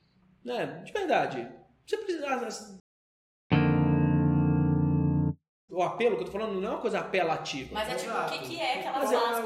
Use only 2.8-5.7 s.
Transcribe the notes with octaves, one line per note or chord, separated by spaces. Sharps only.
F2 D3 D#3 A3 A#3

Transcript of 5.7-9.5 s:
O apelo que eu tô falando não é uma coisa apelativa. Mas é tipo, o Exato. que, que é que ela é faz?